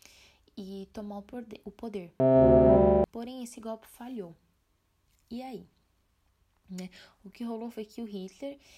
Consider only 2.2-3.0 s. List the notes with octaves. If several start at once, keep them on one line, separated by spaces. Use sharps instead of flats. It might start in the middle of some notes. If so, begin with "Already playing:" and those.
Already playing: C3
D2
G3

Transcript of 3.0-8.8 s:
Porém, esse golpe falhou. E aí? Né? O que rolou foi que o Hitler